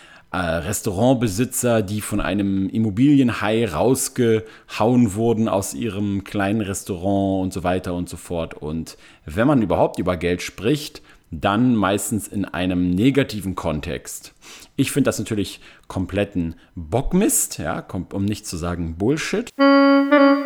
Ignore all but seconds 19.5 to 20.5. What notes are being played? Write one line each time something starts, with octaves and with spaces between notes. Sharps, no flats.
C#4
D4
C#4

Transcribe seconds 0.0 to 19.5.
äh, Restaurantbesitzer, die von einem Immobilienhai rausgehauen wurden aus ihrem kleinen Restaurant und so weiter und so fort. Und wenn man überhaupt über Geld spricht, dann meistens in einem negativen Kontext. Ich finde das natürlich kompletten Bockmist, ja, um nicht zu sagen Bullshit.